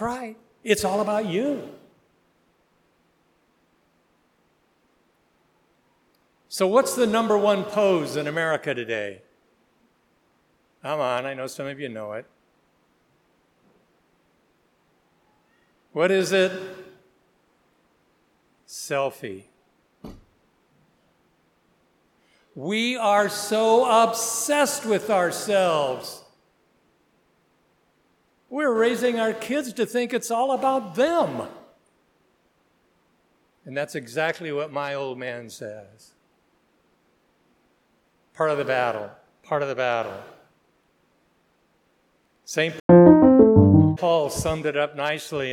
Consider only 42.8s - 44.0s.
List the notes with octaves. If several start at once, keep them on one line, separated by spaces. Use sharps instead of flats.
F3
D#4
C4
A3
G2
D#3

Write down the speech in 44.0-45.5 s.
Paul summed it up nicely